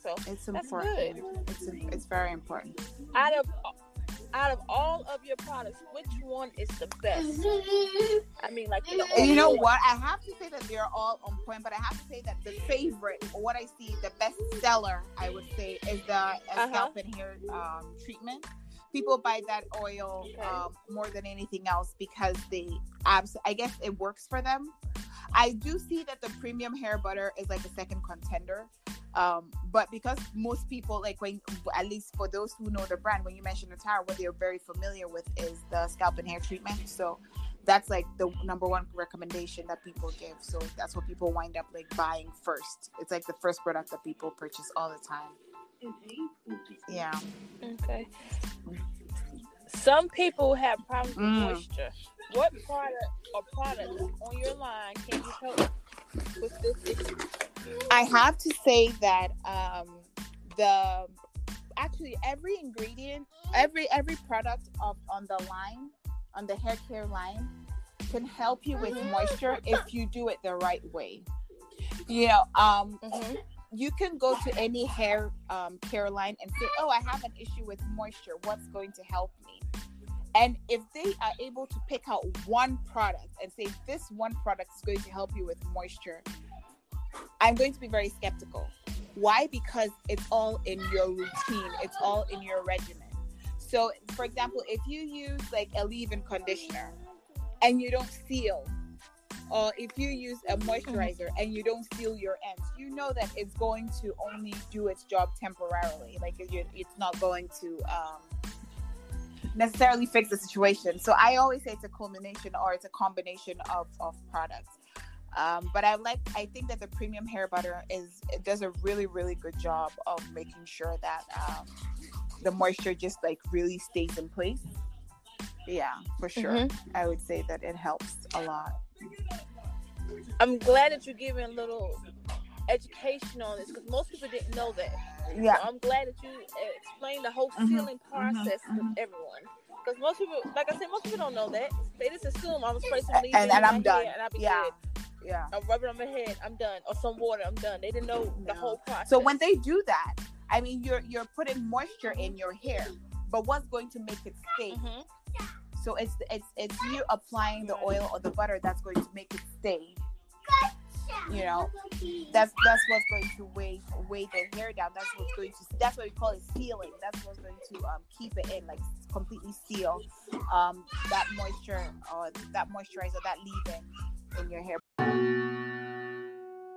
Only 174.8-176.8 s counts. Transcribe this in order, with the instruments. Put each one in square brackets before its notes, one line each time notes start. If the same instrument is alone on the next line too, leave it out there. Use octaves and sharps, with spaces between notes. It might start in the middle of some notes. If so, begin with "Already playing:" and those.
[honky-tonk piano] B2 [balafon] A#3 [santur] F#4